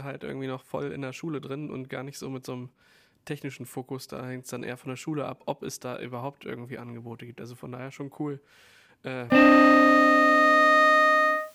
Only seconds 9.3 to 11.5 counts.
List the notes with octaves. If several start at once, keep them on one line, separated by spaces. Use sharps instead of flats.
C4 D4 D#5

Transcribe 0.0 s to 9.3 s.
halt irgendwie noch voll in der Schule drin und gar nicht so mit so einem technischen Fokus. Da hängt es dann eher von der Schule ab, ob es da überhaupt irgendwie Angebote gibt. Also von daher schon cool äh,